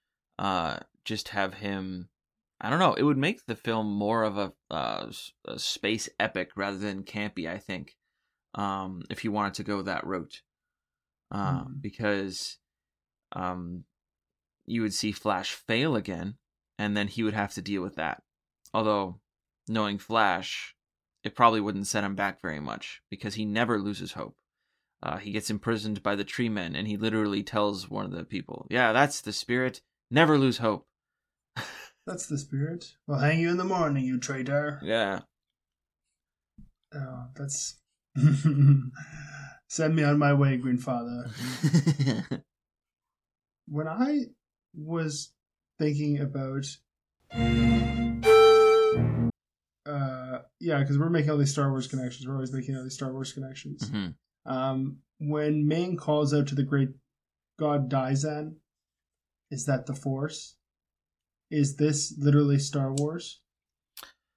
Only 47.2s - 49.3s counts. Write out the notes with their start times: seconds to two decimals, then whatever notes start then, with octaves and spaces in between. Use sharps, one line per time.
47.35 C#2 A#2 F5
48.25 A4 G5
48.94 A#1 D#2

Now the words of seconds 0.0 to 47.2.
uh, just have him. I don't know. It would make the film more of a, uh, a space epic rather than campy. I think, um, if you wanted to go that route, uh, Mhm. because, um, you would see Flash fail again, and then he would have to deal with that. Although, knowing Flash, it probably wouldn't set him back very much because he never loses hope. Uh, he gets imprisoned by the tree men, and he literally tells one of the people, "Yeah, that's the spirit. Never lose hope." That's the spirit. We'll hang you in the morning, you traitor. Yeah, Oh, that's. Send me on my way, Grandfather. When I was thinking about.